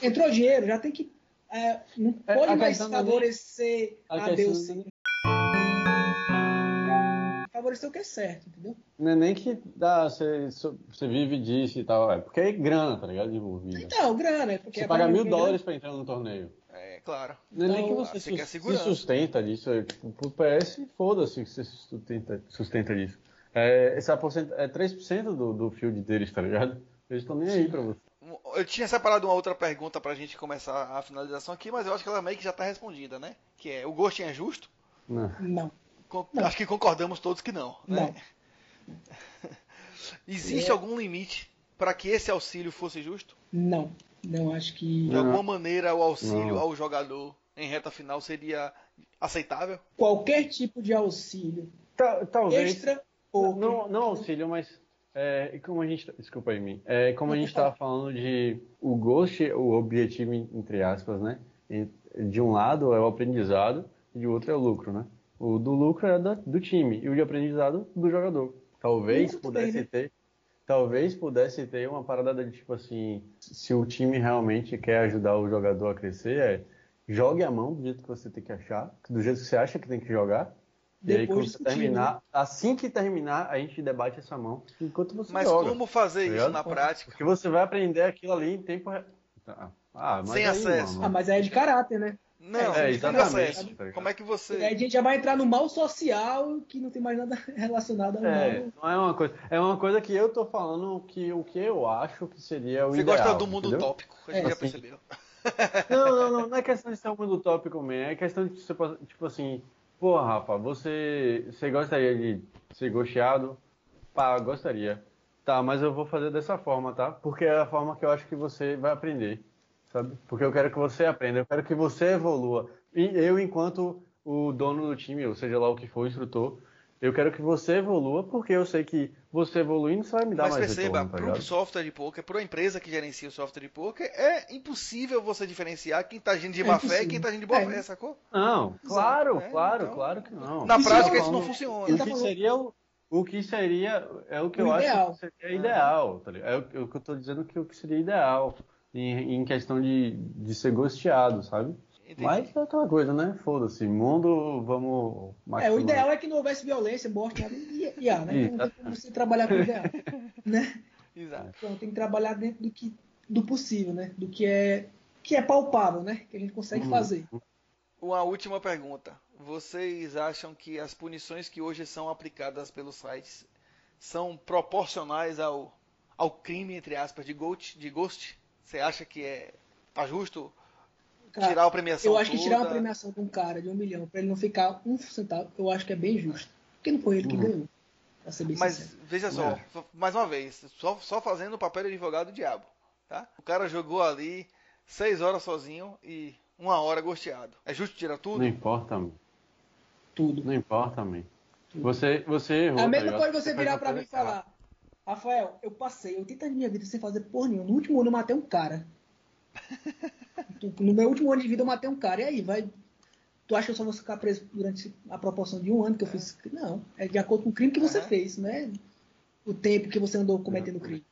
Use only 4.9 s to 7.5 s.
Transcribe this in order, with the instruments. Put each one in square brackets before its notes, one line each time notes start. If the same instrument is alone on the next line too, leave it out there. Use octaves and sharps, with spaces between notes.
[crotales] F#6 D7
[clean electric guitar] F2 A4 [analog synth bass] A2 [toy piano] C6 [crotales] C#6
[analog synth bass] G3 [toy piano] F#4 G4 [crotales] A6 D#7
[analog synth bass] F#3 [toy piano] A#4 A5 [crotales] G#6
[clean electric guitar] C3 F#4 [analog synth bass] F#3
[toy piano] G4 E5 G5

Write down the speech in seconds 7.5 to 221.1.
Favorecer o que é certo, entendeu? Não é nem que dá, você, você vive disso e tal, é porque é grana, tá ligado? Envolvida. Então, grana, é porque Você a paga mil dólares pra entrar no torneio. É, claro. Não é nem que Então, você, se sustenta disso. É, tipo, pro PS, foda-se que você se sustenta, sustenta disso. É, essa porcent... é 3% do, do field deles, tá ligado? Eles estão nem aí pra você. Eu tinha separado uma outra pergunta pra gente começar a finalização aqui, mas eu acho que ela meio que já tá respondida, né? Que é, o Ghost é justo? Não. Con- Não. Acho que concordamos todos que não. Né? não, Existe É. algum limite para que esse auxílio fosse justo? não. Não acho que. De Não. alguma maneira o auxílio Não. ao jogador em reta final seria aceitável? Qualquer tipo de auxílio Ta- talvez. extra Não, ou. não, não auxílio, mas. É, como a gente. Desculpa aí, mim. É, como a gente pode tava falando de. O Ghost, o objetivo, entre aspas, né? De um lado é o aprendizado e de outro é o lucro, né? O do lucro é da- do time e o de aprendizado do jogador. Talvez também, pudesse né? ter. Talvez pudesse ter uma parada de tipo assim, se o time realmente quer ajudar o jogador a crescer, é jogue a mão do jeito que você tem que achar, do jeito que você acha que tem que jogar. E aí, Depois quando você terminar, assim que terminar, a gente debate essa mão enquanto você Mas joga. como fazer tá isso ligado? na prática? Porque você vai aprender aquilo ali em tempo. re- Ah, mas Sem aí, acesso. mano, Ah, mas aí é de caráter, né? Não, É, exatamente, acesso. tá? Como é que E aí você. a gente já vai entrar no mal social que não tem mais nada relacionado ao É, mal. não é uma coisa. É uma coisa que eu tô falando que o que eu acho que seria o Você ideal. gosta do mundo entendeu? utópico, a gente É, já assim. percebeu. Não, não, não, não é questão de ser um mundo utópico mesmo, é questão de você, tipo assim, pô, Rafa, você, você gostaria de ser gosteado? Pá, gostaria. Tá, mas eu vou fazer dessa forma, tá? Porque é a forma que eu acho que você vai aprender, sabe? Porque eu quero que você aprenda, eu quero que você evolua. E eu, enquanto o dono do time, ou seja lá o que for, o instrutor, eu quero que você evolua, porque eu sei que você evoluindo, você vai me dar Mas mais perceba, retorno, tá para o software de poker, para a empresa que gerencia o software de poker, é impossível você diferenciar quem tá agindo de É má fé e quem tá agindo de boa É. fé, sacou? Não, claro, É, claro, então, claro que não. Na Isso prática eu isso não funciona. O que falando- seria o, o que seria é o que O eu ideal. acho que seria ideal, tá ligado? É o, é o que eu tô dizendo que o que seria ideal em, em questão de, de ser gosteado, sabe? Entendi. Mas é aquela coisa, né? Foda-se, mundo, vamos É, o ideal é que não houvesse violência, morte, nada, e, e há, né? Não tem como você trabalhar com o ideal, né? Exato. Então tem que trabalhar dentro do que do possível, né? Do que é que é palpável, né? Que a gente consegue Uhum. fazer. Uma última pergunta. Vocês acham que as punições que hoje são aplicadas pelos sites são proporcionais ao, ao crime, entre aspas, de Ghost? De ghost? Você acha que é tá justo Cara, tirar a premiação Eu acho que tirar uma toda? premiação de um cara de um milhão pra ele não ficar um centavo, eu acho que é bem justo. Porque não foi ele que Uhum. ganhou. Pra ser bem Mas sincero. veja só, É. só- mais uma vez, só, só fazendo o papel de advogado do diabo, tá? O cara jogou ali seis horas sozinho e uma hora gosteado. É justo tirar tudo? Não importa, man. Tudo. não importa, man. Você, você errou, A tá mesma coisa você virar a pra mim e falar, Rafael, eu passei 80 anos de minha vida sem fazer porra nenhuma. No último ano eu matei um cara. no meu último ano de vida eu matei um cara. E aí, vai. Tu acha que eu só vou ficar preso durante a proporção de um ano que eu fiz? Não, é de acordo com o crime que você fez, não é o tempo que você andou cometendo o crime.